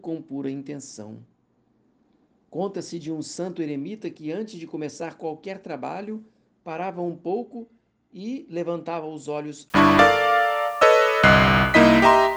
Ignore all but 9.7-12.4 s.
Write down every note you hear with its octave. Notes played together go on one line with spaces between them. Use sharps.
G1 G2 D4 E4 C#6
A4 A#4 D5 F5 D6 A6
A4 B4 C#5 D#5 E6
G1 C2 D#5 F#6 C7
C2 A#3 D#4 E4 D#5 B6
G4 D#5 E5 A#5 C6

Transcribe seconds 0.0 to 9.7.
com pura intenção. Conta-se de um santo eremita que, antes de começar qualquer trabalho, parava um pouco e levantava os olhos